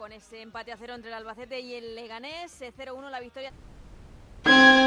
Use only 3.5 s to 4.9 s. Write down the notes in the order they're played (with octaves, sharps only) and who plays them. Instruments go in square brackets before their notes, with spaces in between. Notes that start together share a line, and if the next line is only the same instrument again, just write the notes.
[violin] C4 [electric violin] G#6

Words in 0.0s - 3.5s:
con ese empate a cero entre el Albacete y el Leganés. 0-1 eh, la victoria